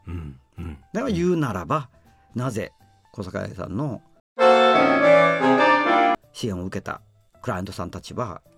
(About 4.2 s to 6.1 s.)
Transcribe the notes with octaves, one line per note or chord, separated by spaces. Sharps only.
A#3 F#4 A4 C5
F2 A#2 D#3 C#4 E5
E3 C#4 D5
C3 G#4
D4 D#4 C5 D5
D#3 G3 A#3 D4 E4 F4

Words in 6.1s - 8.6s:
支援を受けたクライアントさんたちは